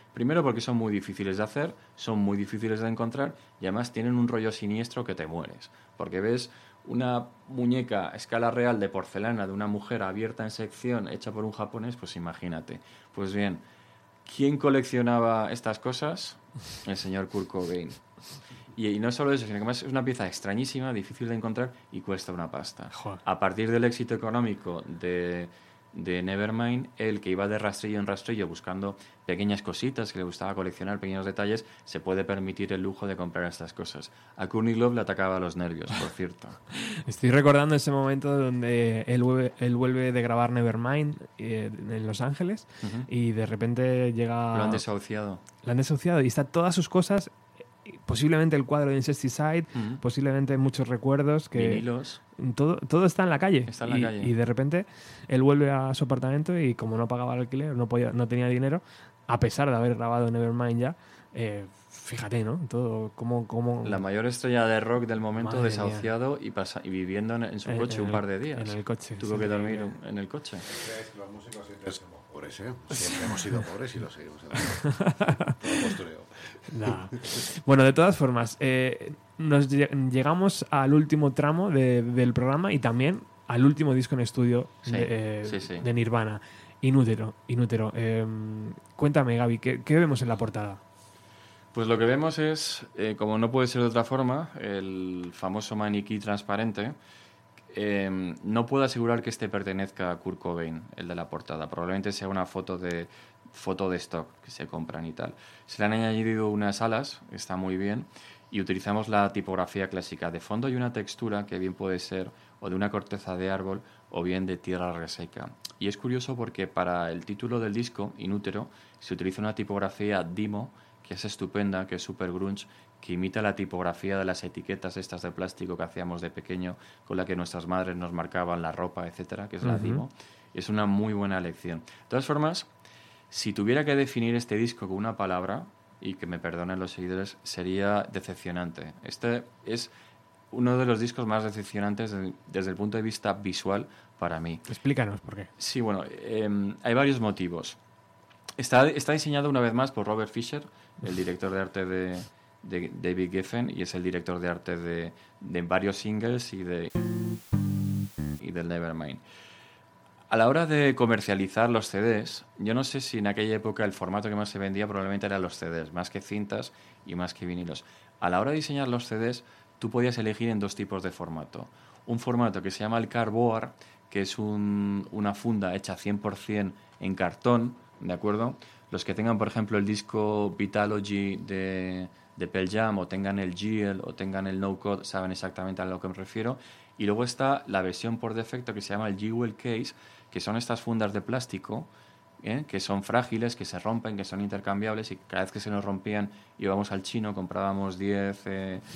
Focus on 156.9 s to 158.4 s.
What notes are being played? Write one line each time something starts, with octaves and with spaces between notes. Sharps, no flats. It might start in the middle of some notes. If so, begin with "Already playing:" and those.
A2 F3
G#2 D3 G3 D4
D2